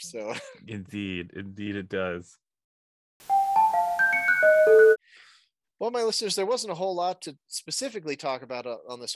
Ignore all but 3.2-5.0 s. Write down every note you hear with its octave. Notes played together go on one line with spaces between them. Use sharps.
G5
A5
F5
G6
C#7
F#6
D#5
A4
F#6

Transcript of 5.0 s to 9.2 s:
Well, my listeners, there wasn't a whole lot to specifically talk about uh, on this